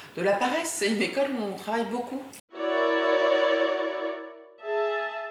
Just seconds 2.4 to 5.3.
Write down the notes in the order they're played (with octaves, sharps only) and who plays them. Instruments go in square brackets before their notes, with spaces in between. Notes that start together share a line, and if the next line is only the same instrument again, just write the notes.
[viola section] E4 F#4 A#4 C#5 D5
G#4 E5 A5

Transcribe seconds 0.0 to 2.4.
de la paresse, c'est une école où on travaille beaucoup. Donc,